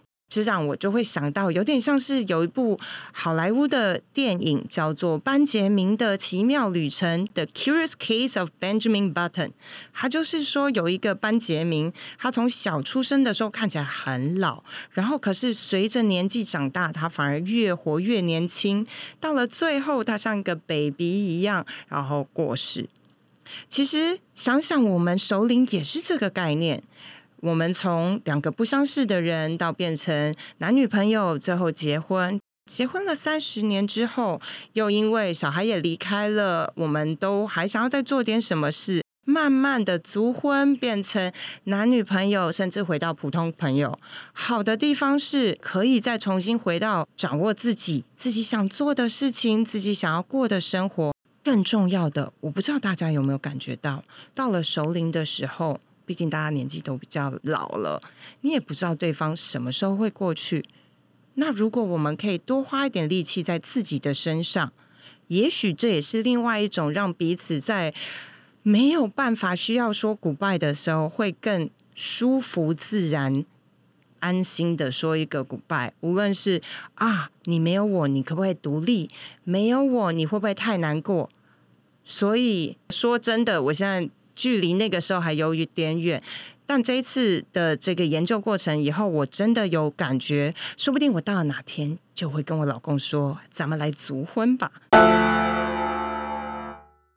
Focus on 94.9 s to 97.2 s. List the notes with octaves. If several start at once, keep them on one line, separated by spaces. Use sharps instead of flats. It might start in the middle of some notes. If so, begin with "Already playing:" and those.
D2 F3 A4 E5 F#6